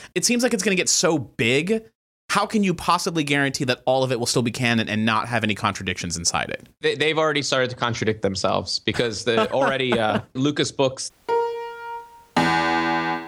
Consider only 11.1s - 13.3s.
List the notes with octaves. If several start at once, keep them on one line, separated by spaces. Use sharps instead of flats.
A#4
E2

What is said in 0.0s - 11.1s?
It seems like it's going to get so big. How can you possibly guarantee that all of it will still be canon and not have any contradictions inside it? They, they've already started to contradict themselves because the already uh, Lucas books.